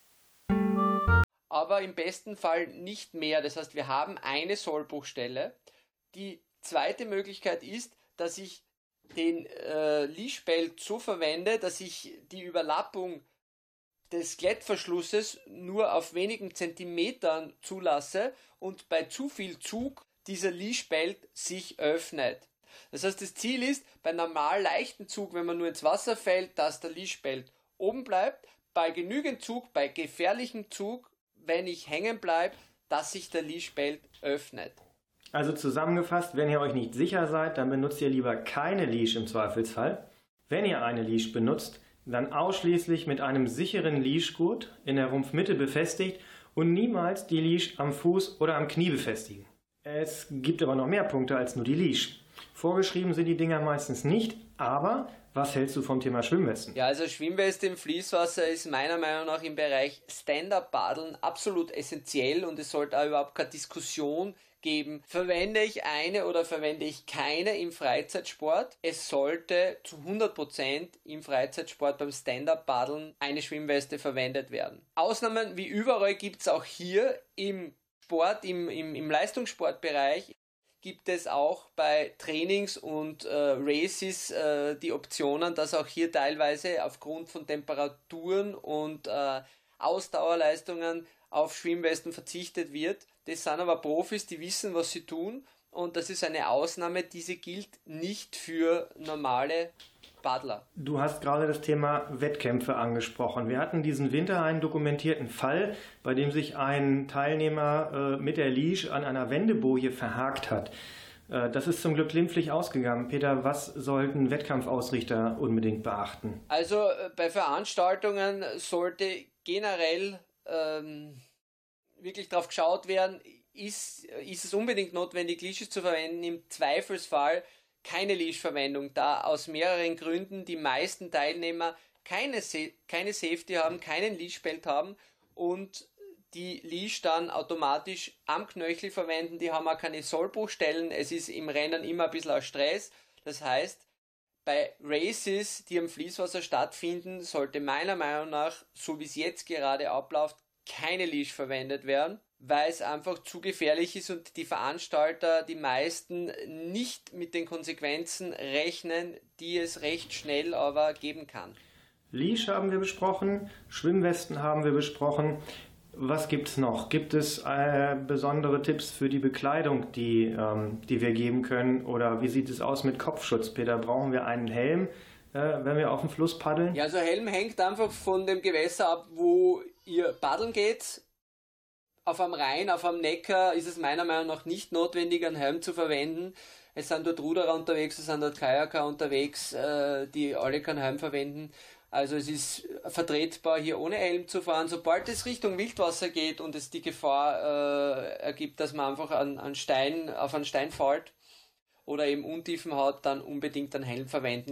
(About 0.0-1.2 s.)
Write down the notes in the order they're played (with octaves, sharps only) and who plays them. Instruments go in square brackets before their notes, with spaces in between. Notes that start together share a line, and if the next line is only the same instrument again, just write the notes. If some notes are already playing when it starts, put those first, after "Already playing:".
[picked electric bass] G3 A3
[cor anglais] D5
[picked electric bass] F2 [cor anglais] A#4